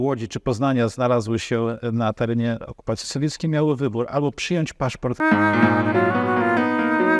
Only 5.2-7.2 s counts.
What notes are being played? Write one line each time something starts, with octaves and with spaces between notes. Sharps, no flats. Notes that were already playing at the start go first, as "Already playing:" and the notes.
Already playing: D#4
G#2
A#2
G#2
D#4
F#3 F4
B3 F#4
F#4
A#3 F4
B3 D#4
A#3
F#3